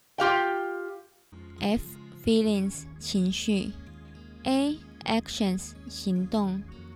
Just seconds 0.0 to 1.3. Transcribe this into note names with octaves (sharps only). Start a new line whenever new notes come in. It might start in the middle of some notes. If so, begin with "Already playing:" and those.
F4 G4 F5 G5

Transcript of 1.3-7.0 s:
F feelings 情绪，A actions 行动